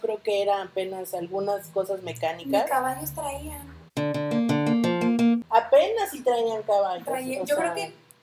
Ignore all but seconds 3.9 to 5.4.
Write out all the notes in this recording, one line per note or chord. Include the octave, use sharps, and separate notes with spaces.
D3
D3
A#3
D3
A#3
F3
A#3
A#3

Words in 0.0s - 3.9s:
creo que era apenas algunas cosas Ni mecánicas. caballos traían.